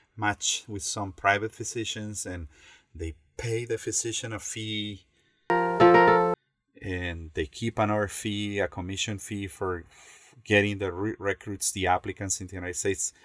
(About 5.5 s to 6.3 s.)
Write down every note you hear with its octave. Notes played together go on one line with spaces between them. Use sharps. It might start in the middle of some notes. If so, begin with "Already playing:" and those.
Already playing: F3 G4 A#4
F3 A4
A#4
A4